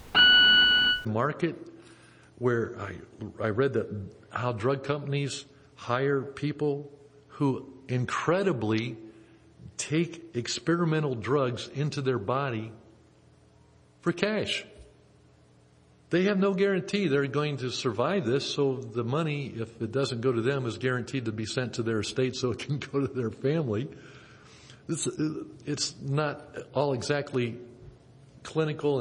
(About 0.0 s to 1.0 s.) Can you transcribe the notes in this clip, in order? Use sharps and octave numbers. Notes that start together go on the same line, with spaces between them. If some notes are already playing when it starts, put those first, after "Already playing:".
F#6